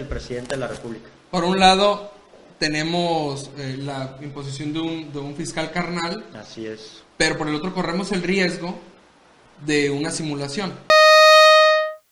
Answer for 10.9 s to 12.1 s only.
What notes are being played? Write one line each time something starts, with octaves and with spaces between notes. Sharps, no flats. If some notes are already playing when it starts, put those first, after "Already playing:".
Already playing: D#5